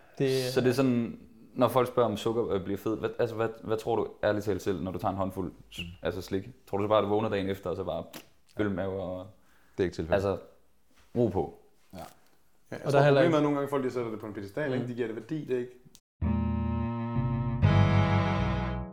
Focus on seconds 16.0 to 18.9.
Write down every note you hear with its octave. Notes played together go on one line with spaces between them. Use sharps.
E2 A#2 G#3
G1 C3
G1 G#2 E3 F#3 G#3
B1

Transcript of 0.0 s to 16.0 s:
Det, Så det er sådan, når folk spørger om sukker øh, bliver fed, hvad, altså, hvad, hvad tror du ærligt talt selv, når du tager en håndfuld s- altså slik? Tror du så bare, at du vågner dagen efter, og så bare ølmave og... det er ikke tilfældet. Altså, ro på. Ja, jeg Og og der er problemet ikke- er nogle gange, folk de sætter det på en pedestal, mm. de giver det værdi, det er ikke,